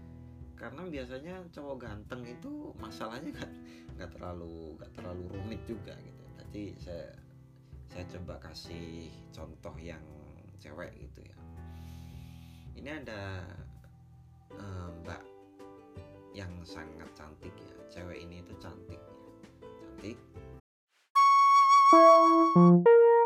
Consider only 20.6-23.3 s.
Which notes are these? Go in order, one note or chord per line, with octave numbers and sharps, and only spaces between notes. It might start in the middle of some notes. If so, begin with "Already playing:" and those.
C#6
E4
F3
A#4